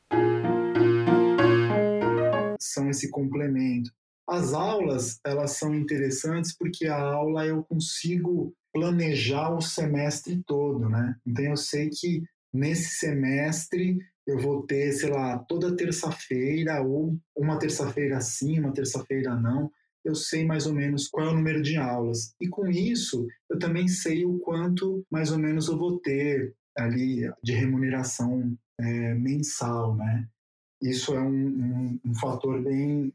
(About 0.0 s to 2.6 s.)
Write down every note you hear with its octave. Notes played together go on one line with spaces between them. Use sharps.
A#2 G#4
F3 A#3
A#2
F3 A#3
A#2 C#5
G#3
A#2 A#4
D#5
G#3 C#5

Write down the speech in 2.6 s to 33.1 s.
são esse complemento. As aulas, elas são interessantes porque a aula eu consigo planejar o semestre todo, né? Então eu sei que nesse semestre eu vou ter, sei lá, toda terça-feira, ou uma terça-feira sim, uma terça-feira não, eu sei mais ou menos qual é o número de aulas. E com isso, eu também sei o quanto mais ou menos eu vou ter ali de remuneração é, mensal, né? Isso é um, um, um, fator bem